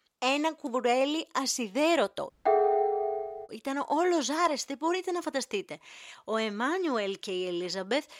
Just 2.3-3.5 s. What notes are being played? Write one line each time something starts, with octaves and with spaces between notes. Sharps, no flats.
G#4 A4 E5 F#5 G5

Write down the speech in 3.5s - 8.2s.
Ήταν όλος ζάρες, δεν μπορείτε να φανταστείτε. Ο Εμάνιουελ και η Ελίζαμπεθ